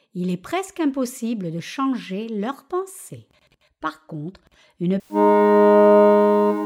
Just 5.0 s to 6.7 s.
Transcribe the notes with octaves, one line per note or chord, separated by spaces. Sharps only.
G#3 D#4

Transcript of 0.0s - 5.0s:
il est presque impossible de changer leurs pensées. Par contre, une